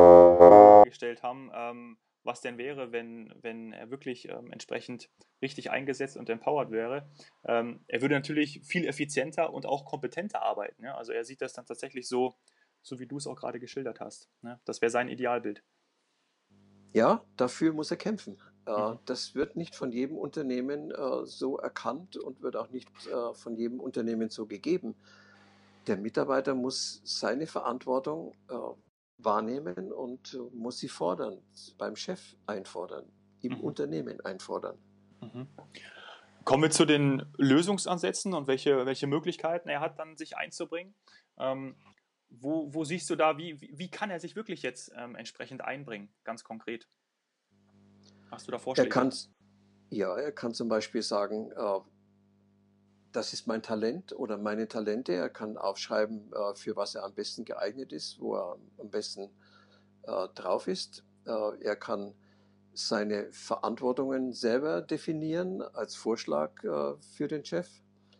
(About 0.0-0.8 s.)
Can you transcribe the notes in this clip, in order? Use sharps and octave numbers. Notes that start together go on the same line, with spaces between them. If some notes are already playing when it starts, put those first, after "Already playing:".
Already playing: F2
F2
G#2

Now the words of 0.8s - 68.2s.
gestellt haben, ähm, was denn wäre, wenn, wenn er wirklich ähm, entsprechend richtig eingesetzt und empowered wäre. Ähm, er würde natürlich viel effizienter und auch kompetenter arbeiten. Ja? Also er sieht das dann tatsächlich so, so wie du es auch gerade geschildert hast. Ne? Das wäre sein Idealbild. Ja, dafür muss er kämpfen. Äh, mhm. Das wird nicht von jedem Unternehmen äh, so erkannt und wird auch nicht äh, von jedem Unternehmen so gegeben. Der Mitarbeiter muss seine Verantwortung wahrnehmen und muss sie fordern, beim Chef einfordern, im mhm. Unternehmen einfordern. Mhm. Kommen wir zu den Lösungsansätzen und welche, welche Möglichkeiten er hat, dann sich einzubringen. Ähm, wo, wo siehst du da, wie, wie, wie kann er sich wirklich jetzt ähm, entsprechend einbringen, ganz konkret? Hast du da Vorschläge? Er kann, ja, er kann zum Beispiel sagen, äh, das ist mein Talent oder meine Talente. Er kann aufschreiben, äh, für was er am besten geeignet ist, wo er am besten äh, drauf ist. Äh, er kann seine Verantwortungen selber definieren als Vorschlag für den Chef.